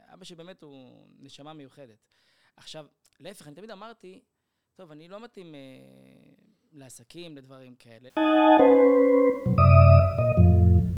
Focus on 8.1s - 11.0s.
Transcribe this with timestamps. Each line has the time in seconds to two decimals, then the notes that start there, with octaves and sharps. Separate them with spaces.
8.17 D#4 D#5 F#5 G#5 A5
8.59 C#4 B4 C5
9.46 B2 F#3
9.58 F#2 C3 D5 E5 D#6
10.18 A#2 D#5
10.37 F2 A2 F3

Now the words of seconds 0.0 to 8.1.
אבא שלי באמת הוא נשמה מיוחדת. עכשיו, להפך, אני תמיד אמרתי, טוב, אני לא מתאים אה, לעסקים, לדברים כאלה.